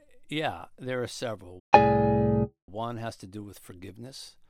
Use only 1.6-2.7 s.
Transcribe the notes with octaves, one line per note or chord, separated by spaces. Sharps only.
C2 A2 G#4 D5 G#5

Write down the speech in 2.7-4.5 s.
One has to do with forgiveness.